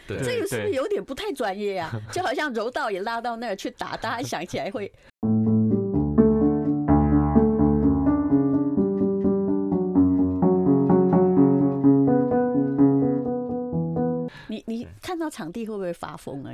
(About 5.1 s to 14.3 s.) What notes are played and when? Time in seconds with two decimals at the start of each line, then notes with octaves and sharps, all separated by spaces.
5.23 A2
5.46 A2
5.71 G3
5.94 D2
6.18 A3
6.41 D3
6.65 D3
6.88 D2
7.12 D3
7.35 A3
7.59 D2
7.82 F#2
8.06 D4
8.30 C#3
8.53 D4
8.77 G3
9.01 G3
9.24 G3
9.48 D4
9.71 F#3
9.95 F#2
10.19 F#2
10.42 F#3
10.66 C#3
10.89 F#3
11.13 F#3
11.37 C#3
11.60 C#3
11.84 C#3
12.07 B3
12.31 B3
12.54 C#3
12.78 C#3
13.02 B3
13.26 B3
13.49 B3
13.72 E3
13.96 B3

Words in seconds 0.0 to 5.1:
这个是不是有点不太专业啊？就好像柔道也拉到那儿去打，大家想起来会，